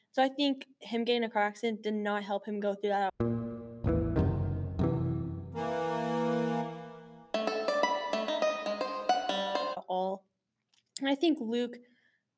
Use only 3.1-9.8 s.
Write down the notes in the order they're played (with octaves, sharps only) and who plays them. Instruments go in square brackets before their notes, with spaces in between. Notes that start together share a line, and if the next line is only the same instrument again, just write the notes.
[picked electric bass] A#2
G#1 D#2 D#3 E3
F#1 F#2 C3 D#3
F#2 C3 E3
[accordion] E3 A#3
[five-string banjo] A3
A4
D5
B5
A3
D#4
D#5
G#3
C5
F#5
G3
C5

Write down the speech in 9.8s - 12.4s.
at all. And I think Luke,